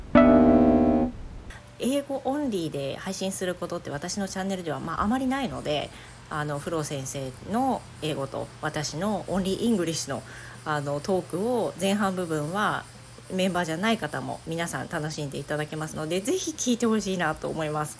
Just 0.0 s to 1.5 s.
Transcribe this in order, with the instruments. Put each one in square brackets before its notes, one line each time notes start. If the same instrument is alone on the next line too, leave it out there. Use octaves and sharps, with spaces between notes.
[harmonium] D#2 [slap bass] B3 [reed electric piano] D4 E5